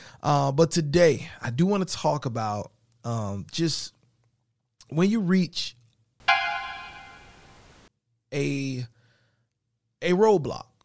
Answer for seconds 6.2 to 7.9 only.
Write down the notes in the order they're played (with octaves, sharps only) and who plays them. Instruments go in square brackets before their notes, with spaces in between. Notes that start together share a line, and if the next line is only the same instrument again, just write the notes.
[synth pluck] F5 G5 G#5 C6 F6 F#6